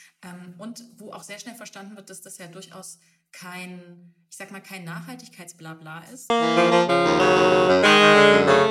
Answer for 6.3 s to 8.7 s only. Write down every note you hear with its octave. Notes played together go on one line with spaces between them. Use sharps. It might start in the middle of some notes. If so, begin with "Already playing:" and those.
Already playing: A#3
E3
F3
F3
C#3 F3
D#2
C#3 F#3
D#2
C#3
F#2
D#3 G#3
D#3
D3
F#2
C#3 A3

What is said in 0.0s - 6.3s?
ähm, und wo auch sehr schnell verstanden wird, dass das ja durchaus kein, ich sag mal, kein Nachhaltigkeitsblabla ist.